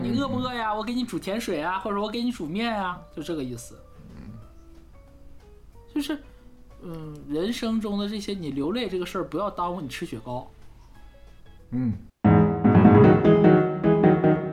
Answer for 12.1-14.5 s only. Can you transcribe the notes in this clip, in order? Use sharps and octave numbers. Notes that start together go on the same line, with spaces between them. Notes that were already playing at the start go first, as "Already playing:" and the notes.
E2 G#2
G#2 B2
F#2 A2
G#2 B2
A2 C#3
D#3 F#3
E3 G#3
D#3 F#3
E3 G#3
D#3 F#3
D#3 F#3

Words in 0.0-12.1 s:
你饿不饿呀？我给你煮甜水啊，或者我给你煮面啊，就这个意思。嗯，就是，嗯，人生中的这些你流泪这个事儿，不要耽误你吃雪糕。嗯，